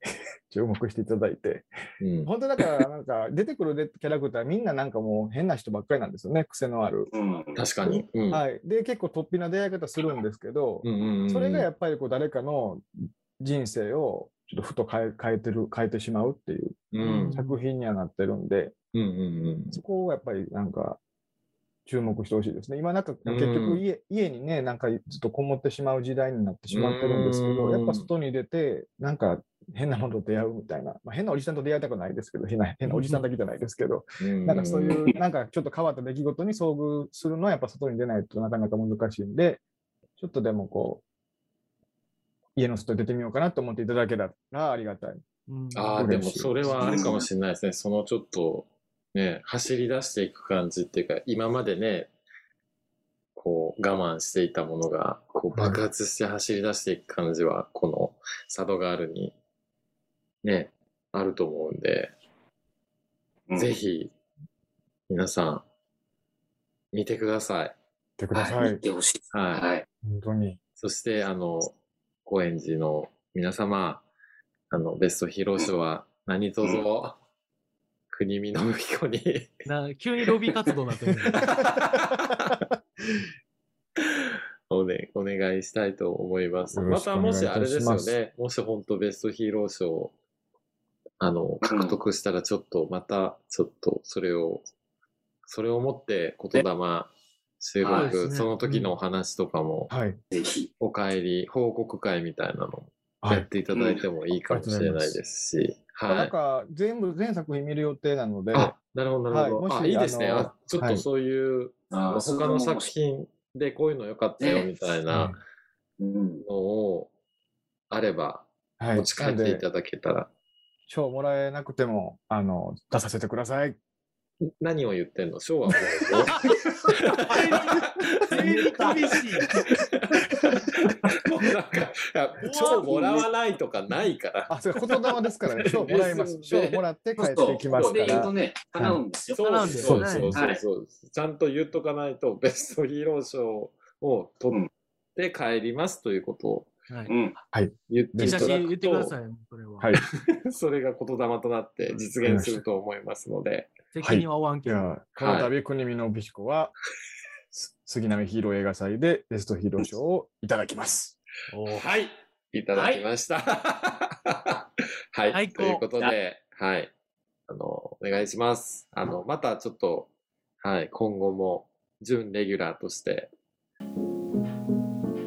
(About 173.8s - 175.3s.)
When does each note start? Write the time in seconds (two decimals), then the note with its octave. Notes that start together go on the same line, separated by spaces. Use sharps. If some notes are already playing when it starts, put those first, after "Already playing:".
Already playing: F3 G#3 C#4 F4 G#4
173.96 F3 G#3 C#4 F4 G#4
174.32 B2 G#3 B3
174.67 B2 G#3 B3
175.03 F3 A3 D4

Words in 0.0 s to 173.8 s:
注目していただいて、うん。本当だから、なんか出てくるキャラクター、みんななんかもう変な人ばっかりなんですよね、 癖のある。うん。確かに。うん。はい。で、結構突飛な出会い方するんですけど、うんうんうんそれがやっぱりこう誰かの人生をちょっとふと変え変えてる、変えてしまうっていううん。作品にはなってるんで、うんうんうん。そこをやっぱりなんか注目してほしいですね。今なんかうん結局家,、家にね、なんかずっとこもってしまう時代になってしまってるんですけど、うんやっぱ外に出て、なんか変なものと出会うみたいな、まあ、変なおじさんと出会いたくないですけど、変な 変なおじさんだけじゃないですけど、なんかそういう、なんかちょっと変わった出来事に遭遇するのはやっぱ外に出ないとなかなか難しいんで、ちょっとでもこう、家の外に出てみようかなと思っていただけたらありがたい。うん。ああ、でもそれはあるかもしれないですね。そのちょっと、ね、走り出していく感じっていうか、今までね、こう我慢していたものが、こうはい爆発して走り出していく感じは、この佐渡ガールに、ね、あると思うんで、うんぜひ、皆さん、見てください。見てくださはい、い見。てほしい。はい。はい。本当に。そして、あの、高円寺の皆様、あの、ベストヒーロー賞は何卒、国見信彦にな急にロビー活動になってる。お,、ね、お願いしたいと思います。またもしあれですよね、もし本当ベストヒーロー賞をあの、獲得したらちょっと、また、ちょっと、それを、それをもって言霊収録、ねその時のお話とかも、はい。ぜひ。お帰り、報告会みたいなのもはい。やっていただいてもいいかもしれないですし、はい。なんか、全部、全作品見る予定なので、あ、なるほど、なるほど。はいあ、いいですね。あちょっとそういう、あー他の作品でこういうの良かったよ、ねみたいなうん。のを、あれば、はい。持ち帰っていただけたら。賞もらえなくても、あの、出させてください。何を言ってんの？賞はもう、急に厳しい。もうなんか、いや賞もらわないとかないから。あ、それ言霊ですからね。賞もらいます。賞もらって帰そうってきますここから。で言うとね、叶うんですよ。そうなんです、だよねそうそうそうです。ちゃんと言っとかないと、ベストヒーロー賞を取って帰りますということをはい。うん。言ってい写真言ってください、それは。はい。それが言霊となって実現すると思いますので、責任は負わんけど。じゃあ、この度、国見のび彦は、す杉並ヒーロー映画祭でベストヒーロー賞をいただきます。はい。いただきました。はい。最高ということで、はい。あの、お願いします。あの、またちょっと、はい、今後も、準レギュラーとして